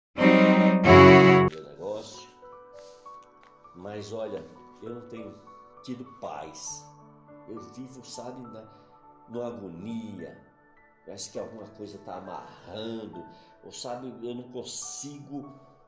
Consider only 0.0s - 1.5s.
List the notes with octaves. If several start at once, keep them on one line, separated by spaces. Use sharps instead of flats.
F#3 G3 C4 D#4
F#2 C#3 E4 F#4 G#4 C#5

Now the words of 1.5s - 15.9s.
meu negócio, mas olha, eu não tenho tido paz. Eu vivo, sabe, na, numa agonia. Parece que alguma coisa está amarrando, ou sabe, eu não consigo